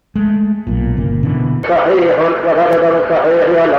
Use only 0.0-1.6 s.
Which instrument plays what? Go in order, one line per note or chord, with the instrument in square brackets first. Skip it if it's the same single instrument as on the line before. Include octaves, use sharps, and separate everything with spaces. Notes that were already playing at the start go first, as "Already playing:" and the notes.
[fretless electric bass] G#3 A3
B1 A#2
G1 C#3 A#3
B2 D3 E3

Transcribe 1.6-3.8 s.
صحيح وثبت بالصحيح أن